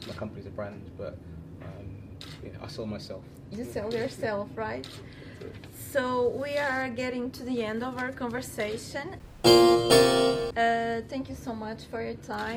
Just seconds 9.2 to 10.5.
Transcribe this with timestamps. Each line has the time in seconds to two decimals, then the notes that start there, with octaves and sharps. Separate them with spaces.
9.45 A#2 A#3 C5
9.90 C3 A#3 A5 C#6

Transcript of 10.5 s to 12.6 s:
Uh, thank you so much for your time.